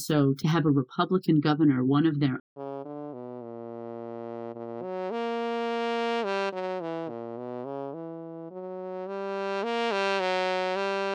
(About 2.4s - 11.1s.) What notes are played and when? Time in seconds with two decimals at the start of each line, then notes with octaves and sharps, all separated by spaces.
2.56 C#3
2.85 D3
3.13 B2
3.42 A#2
4.55 A#2
4.82 F#3
5.11 A#3
6.25 G3
6.52 F#3
6.81 E3
7.09 A#2
7.38 B2
7.65 C#3
7.94 E3
8.51 F#3
9.07 G3
9.63 A#3
9.92 G3
10.20 F#3
10.76 G3